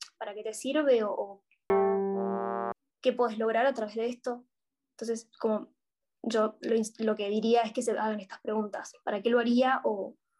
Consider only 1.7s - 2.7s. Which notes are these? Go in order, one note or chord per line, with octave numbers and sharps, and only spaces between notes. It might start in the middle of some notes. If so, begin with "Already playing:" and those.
Already playing: G3 A3
A#2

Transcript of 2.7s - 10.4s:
qué podés lograr a través de esto? Entonces, como yo lo, lo, que diría es que se hagan estas preguntas. ¿Para qué lo haría? O,